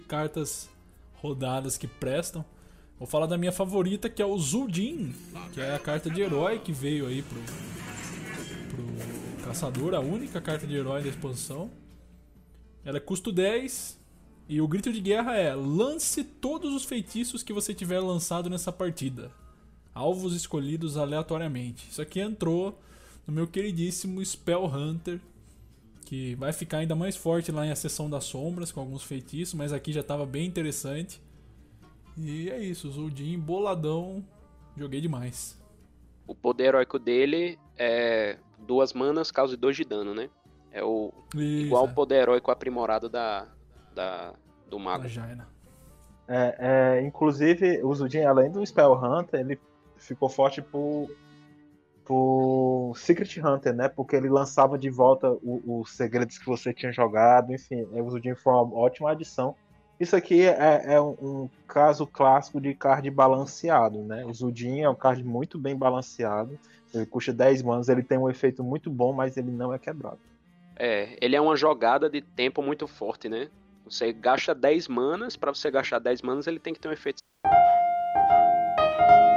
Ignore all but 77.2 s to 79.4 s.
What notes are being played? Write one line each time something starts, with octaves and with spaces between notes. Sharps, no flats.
G5
F5
G5
F5
D#5
F5
F5